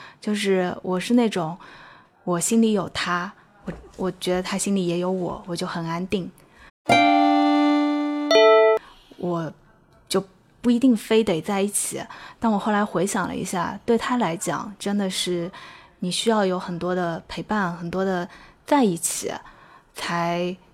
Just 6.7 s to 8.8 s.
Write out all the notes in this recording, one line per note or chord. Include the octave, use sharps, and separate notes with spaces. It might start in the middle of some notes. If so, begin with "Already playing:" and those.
D4 F5 G5
A4 E5